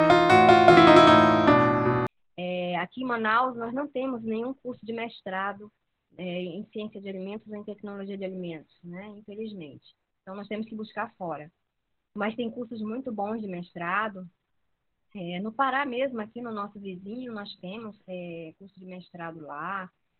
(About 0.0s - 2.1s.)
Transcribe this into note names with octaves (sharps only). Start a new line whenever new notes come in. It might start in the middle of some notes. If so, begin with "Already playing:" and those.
Already playing: E3 D#4
F4
A2 F#4
F4
E3 F4
E4
D#4
E4
A2 D#4
B2 D4
B2